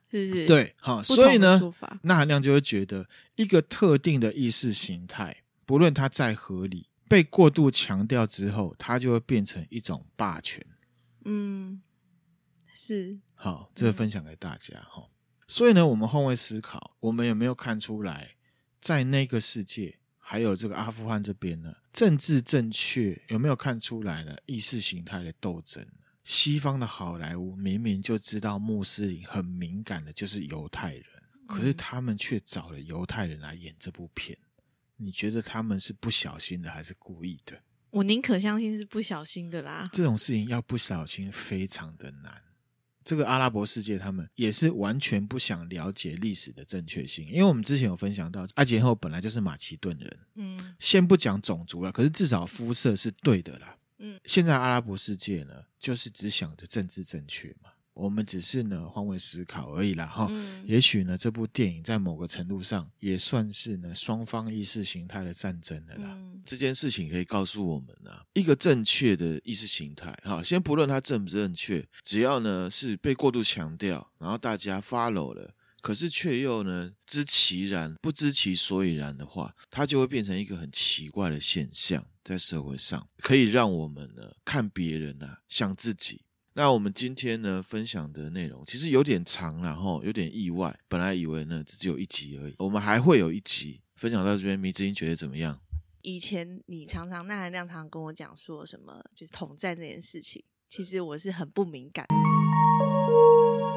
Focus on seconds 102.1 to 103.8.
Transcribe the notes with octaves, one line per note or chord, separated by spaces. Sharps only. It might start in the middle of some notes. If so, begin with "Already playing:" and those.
Already playing: D#3 G#3 A#5
C#6
A#5
C#5
A#4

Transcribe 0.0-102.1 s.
是不是？对，好，所以呢，那含量就会觉得一个特定的意识形态，不论它再合理，被过度强调之后，它就会变成一种霸权。嗯，是。好，这个分享给大家哈。嗯，所以呢，我们换位思考，我们有没有看出来，在那个世界？还有这个阿富汗这边呢，政治正确有没有看出来呢？意识形态的斗争，西方的好莱坞明明就知道穆斯林很敏感的就是犹太人，可是他们却找了犹太人来演这部片。你觉得他们是不小心的还是故意的？我宁可相信是不小心的啦。这种事情要不小心非常的难。这个阿拉伯世界，他们也是完全不想了解历史的正确性，因为我们之前有分享到，埃及艳后本来就是马其顿人，嗯，先不讲种族了，可是至少肤色是对的啦，嗯，现在阿拉伯世界呢，就是只想着政治正确嘛。我们只是呢换位思考而已啦，哈、嗯。也许呢这部电影在某个程度上也算是呢双方意识形态的战争了啦。嗯、这件事情可以告诉我们啊，一个正确的意识形态，哈，先不论它正不正确，只要呢是被过度强调，然后大家 follow 了，可是却又呢知其然不知其所以然的话，它就会变成一个很奇怪的现象，在社会上可以让我们呢看别人啊像自己。那我们今天呢分享的内容其实有点长，然后有点意外。本来以为呢只有一集而已，我们还会有一集分享到这边。迷之音觉得怎么样？以前你常常那含量常常跟我讲说什么，就是统战这件事情，其实我是很不敏感。